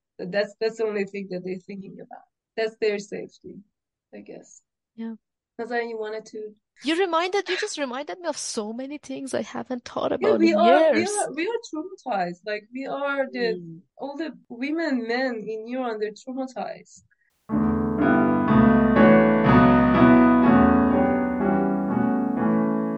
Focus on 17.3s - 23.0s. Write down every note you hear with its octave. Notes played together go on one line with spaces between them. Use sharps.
E2 D3 A3
G2 D3 G3 B3 E4
C#2 B2 A3
E3 A3 D4 F#4 C#5
C#2 B2 F#3
B2 F#3 B3 E4
E2 B2 A3 C#4 F#4
F#3 B3 D4 G4 C#5
E3 G3 C#4 F#4
B2 A3 C#4 F#4
E3 A3 C#4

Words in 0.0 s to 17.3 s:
So that's that's the only thing that they're thinking about. That's their safety, I guess. Yeah. Nazan, you wanted to? You reminded, you just reminded me of so many things I haven't thought Yeah, about we in are we are we are traumatized. Like we are the Mm. all the women, men in Iran, they're traumatized.